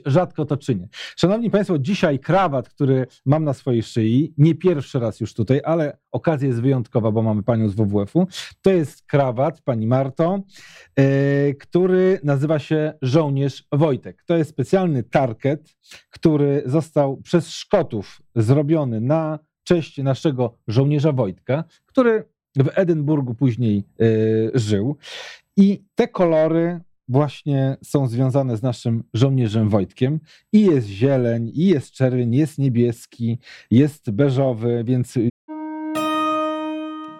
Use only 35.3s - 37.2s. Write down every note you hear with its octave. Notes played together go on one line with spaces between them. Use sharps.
D#4
D#5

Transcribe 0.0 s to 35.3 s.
Rzadko to czynię. Szanowni Państwo, dzisiaj krawat, który mam na swojej szyi, nie pierwszy raz już tutaj, ale okazja jest wyjątkowa, bo mamy panią z WWF-u. To jest krawat, pani Marto, e, który nazywa się Żołnierz Wojtek. To jest specjalny target, który został przez Szkotów zrobiony na cześć naszego żołnierza Wojtka, który w Edynburgu później y, żył. I te kolory właśnie są związane z naszym żołnierzem Wojtkiem. I jest zieleń, i jest czerwień, jest niebieski, jest beżowy, więc,